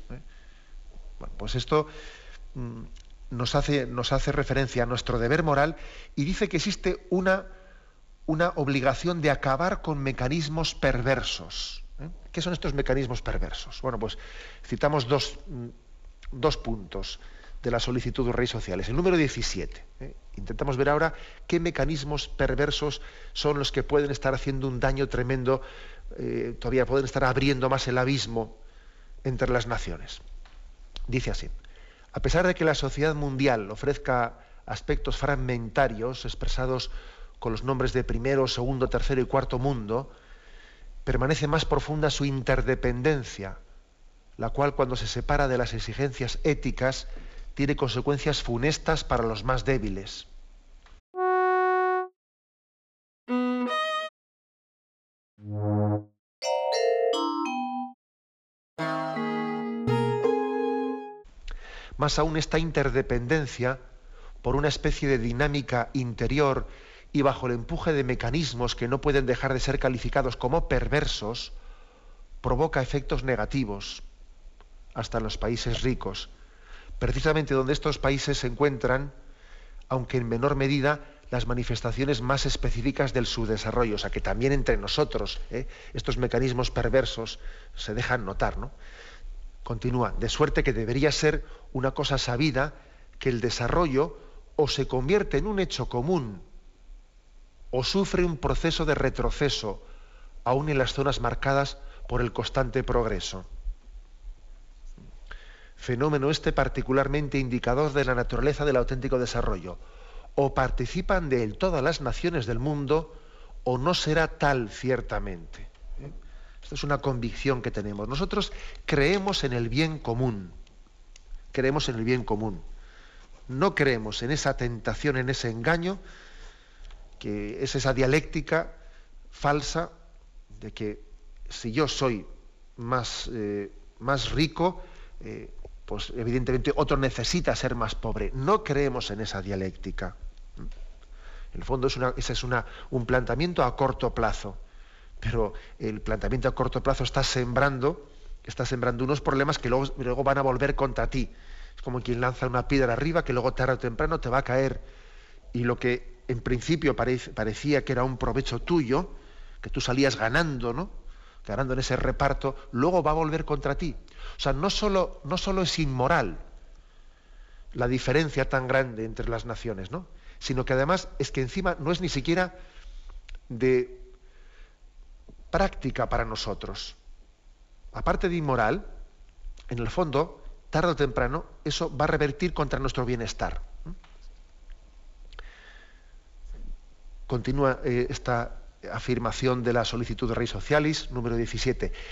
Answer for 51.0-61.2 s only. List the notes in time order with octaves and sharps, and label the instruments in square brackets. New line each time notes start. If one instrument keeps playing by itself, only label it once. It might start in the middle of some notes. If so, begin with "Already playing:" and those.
[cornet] F#4
[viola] B3
D#5
[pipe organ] G#2
[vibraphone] C5 D5 E5 F#5 A#5
A4 A#4 C5 E5 F5
D4 E4 A#5 C6 E6
B3 G5
[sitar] D#3 [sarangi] C4 [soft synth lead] E5
[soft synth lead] A#3 [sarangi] G#4 [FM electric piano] B6
[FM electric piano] B2 [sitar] G#4 [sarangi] A#4
[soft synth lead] C4 [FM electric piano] A4 A#4 C6 [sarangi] G#5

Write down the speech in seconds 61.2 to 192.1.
Más aún esta interdependencia, por una especie de dinámica interior y bajo el empuje de mecanismos que no pueden dejar de ser calificados como perversos, provoca efectos negativos hasta en los países ricos, precisamente donde estos países se encuentran, aunque en menor medida, las manifestaciones más específicas del subdesarrollo, o sea que también entre nosotros ¿eh? estos mecanismos perversos se dejan notar. ¿no? Continúa, de suerte que debería ser una cosa sabida que el desarrollo o se convierte en un hecho común o sufre un proceso de retroceso, aún en las zonas marcadas por el constante progreso. Fenómeno este particularmente indicador de la naturaleza del auténtico desarrollo. O participan de él todas las naciones del mundo o no será tal ciertamente. ¿Eh? Esta es una convicción que tenemos. Nosotros creemos en el bien común. Creemos en el bien común. No creemos en esa tentación, en ese engaño, que es esa dialéctica falsa de que si yo soy más, eh, más rico, eh, pues evidentemente otro necesita ser más pobre. No creemos en esa dialéctica. En el fondo es ese es un planteamiento a corto plazo, pero el planteamiento a corto plazo está sembrando, está sembrando unos problemas que luego van a volver contra ti. Es como quien lanza una piedra arriba que luego tarde o temprano te va a caer. Y lo que en principio parecía que era un provecho tuyo, que tú salías ganando, ¿no? Ganando en ese reparto, luego va a volver contra ti. O sea, no solo, no solo es inmoral la diferencia tan grande entre las naciones, ¿no? sino que además es que encima no es ni siquiera de práctica para nosotros. Aparte de inmoral, en el fondo, tarde o temprano, eso va a revertir contra nuestro bienestar. Continúa eh, esta afirmación de la solicitud de Rey Socialis, número 17.